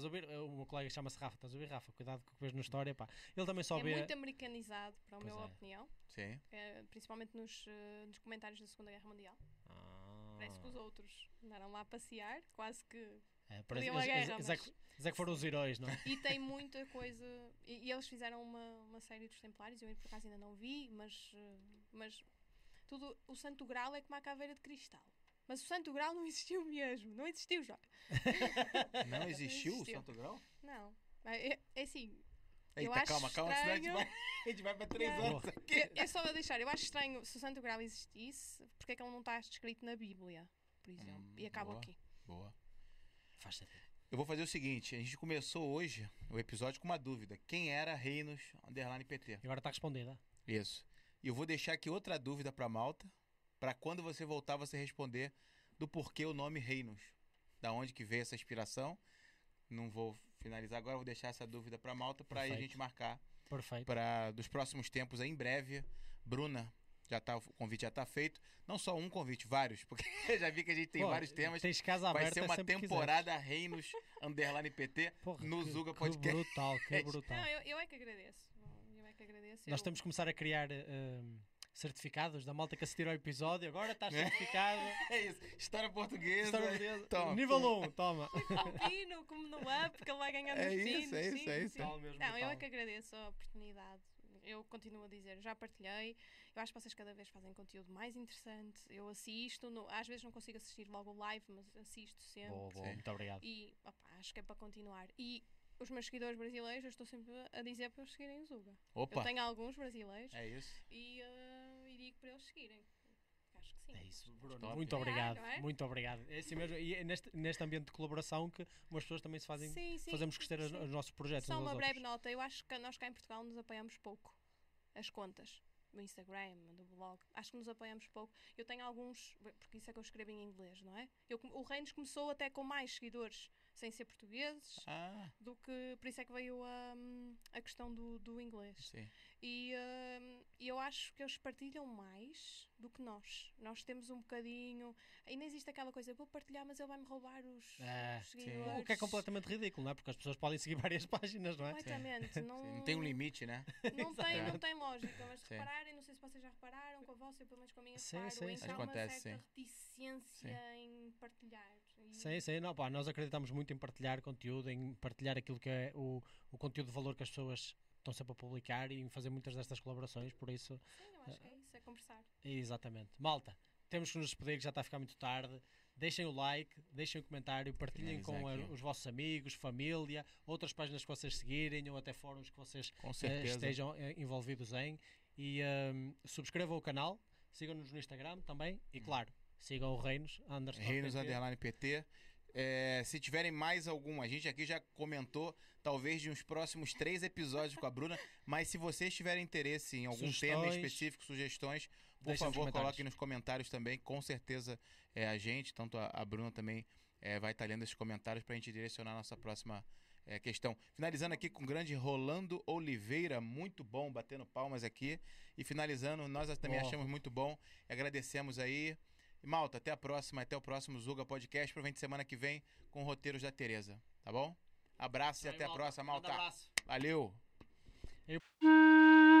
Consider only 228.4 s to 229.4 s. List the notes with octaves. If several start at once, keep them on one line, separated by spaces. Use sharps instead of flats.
D#4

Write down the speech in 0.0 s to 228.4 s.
a ouvir? O meu colega chama-se Rafa. Estás a ouvir, Rafa? Cuidado com o que vês na história, pá. Ele também só é vê. muito americanizado, para a Pois minha é. opinião. Sim. É, principalmente nos, eh, nos comentários da Segunda Guerra Mundial. Ah. Parece que os outros andaram lá a passear, quase que. É, parece, eles, guerra, eles é mas- eles é que foram os heróis, não é? E tem muita coisa. E, e eles fizeram uma, uma série dos Templários, eu por acaso ainda não vi, mas. eh, mas tudo, o Santo Grau é como a caveira de cristal. Mas o Santo Grau não existiu mesmo. Não existiu, Joca. Não existiu o existiu. Santo Grau? Não. É, é assim. Eu Eita, acho calma, calma, senão a gente estranho. vai, a gente vai para três Yeah. anos aqui. É, é só a deixar. Eu acho estranho se o Santo Grau existisse, porque é que ele não está escrito na Bíblia, por exemplo. Hum, e acabo boa. aqui. Boa. Faz sentido. Eu vou fazer o seguinte, a gente começou hoje o episódio com uma dúvida. Quem era Reinos Underline PT? E agora está respondida. Isso. E eu vou deixar aqui outra dúvida para Malta, para quando você voltar você responder do porquê o nome Reinos. Da onde que veio essa inspiração. Não vou finalizar agora, vou deixar essa dúvida para Malta para a gente marcar para dos próximos tempos aí em breve. Bruna, já tá, o convite já tá feito. Não só um convite, vários, porque eu já vi que a gente tem Pô, vários temas. Tens casa Vai aberta ser uma que temporada Reinos Underline PT. Porra, no que- Zuga que Podcast. brutal, que brutal. Não, eu, eu é que agradeço. Eu é que agradeço. Nós Eu- temos que começar a criar hum, certificados da malta que assistir ao episódio. Agora estás certificado. É isso. História portuguesa. História portuguesa. Toma. Nível 1, toma. Ao Pino, como no up, que ele vai ganhando É nos isso, pinos. é isso, sim, é isso. sim. Mesmo, Não, eu é que agradeço a oportunidade. Eu continuo a dizer, já partilhei. Eu acho que vocês cada vez fazem conteúdo mais interessante. Eu assisto, no- às vezes não consigo assistir logo o live, mas assisto sempre. Boa, boa, muito obrigado. E opa, acho que é para continuar. E os meus seguidores brasileiros, eu estou sempre a dizer para eles seguirem o Zuga. Eu Opa. tenho alguns brasileiros É isso. e, eh, e digo para eles seguirem. Acho que sim. É isso, Bruno. Top. Muito É, obrigado. não é? Muito obrigado. É assim mesmo. E é neste, neste ambiente de colaboração que umas pessoas também se fazem. Sim, sim, fazemos crescer os, sim. os nossos projetos. Só uma breve outros. nota, eu acho que nós cá em Portugal nos apoiamos pouco. As contas do Instagram, do blog. Acho que nos apoiamos pouco. Eu tenho alguns, porque isso é que eu escrevo em inglês, não é? Eu, o Reinos começou até com mais seguidores sem ser portugueses Ah, do que. Por isso é que veio a, a questão do, do inglês. sim. E hum, eu acho que eles partilham mais do que nós. Nós temos um bocadinho. Ainda existe aquela coisa, vou partilhar, mas ele vai-me roubar os, É, os sim. seguidores. O que é completamente ridículo, não é? Porque as pessoas podem seguir várias páginas, não é? Completamente. Não, Sim, Não tem um limite, né? Não tem, É. não tem lógica, mas Sim. repararem, não sei se vocês já repararam, com a vossa, pelo menos com a minha Sim, reparo, sim, em sim. que há Acontece, uma certa sim. reticência em partilhar. E- Sim, sim, não, pá, nós acreditamos muito em partilhar conteúdo, em partilhar aquilo que é o, o conteúdo de valor que as pessoas estão sempre a publicar e em fazer muitas destas colaborações, por isso, Sim, eu acho que é isso, é conversar. exatamente. Malta, temos que nos despedir, que já está a ficar muito tarde. Deixem o like, deixem o comentário, partilhem com a- os vossos amigos, família, outras páginas que vocês seguirem ou até fóruns que vocês eh, estejam eh, envolvidos em. E ehm, subscrevam o canal, sigam-nos no Instagram também e, claro, sigam o Reinos, Reinos PT. É, se tiverem mais algum, a gente aqui já comentou, talvez de uns próximos três episódios com a Bruna, mas se vocês tiverem interesse em algum tema Sugestões. específico, sugestões, por nos favor, comentários. coloquem nos comentários também. Com certeza é, a gente, tanto a, a Bruna também, é, vai estar lendo esses comentários para a gente direcionar a nossa próxima é, questão. Finalizando aqui com o grande Rolando Oliveira, muito bom, batendo palmas aqui. E finalizando, nós também achamos muito bom. E agradecemos aí. E, Malta, até a próxima, até o próximo Zuga Podcast. Provavelmente semana que vem com roteiros da Tereza. Tá bom? Abraço e até a próxima, Malta. Valeu! E o